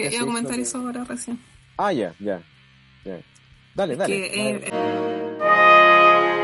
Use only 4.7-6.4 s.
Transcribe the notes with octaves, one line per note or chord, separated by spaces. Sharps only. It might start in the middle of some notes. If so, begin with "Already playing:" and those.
Already playing: A2 F#3 A#3 D#4
C#3 F3 G#3 D#5